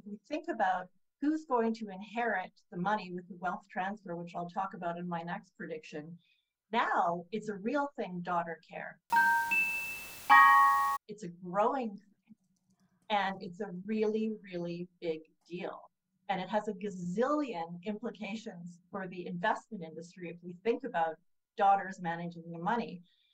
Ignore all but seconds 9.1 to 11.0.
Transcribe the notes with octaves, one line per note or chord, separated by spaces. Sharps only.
A#5 G6
E7
G#5 A#5 C#6 D#6 G#6 A#6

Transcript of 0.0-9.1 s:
we think about who's going to inherit the money with the wealth transfer, which I'll talk about in my next prediction, now it's a real thing, daughter care.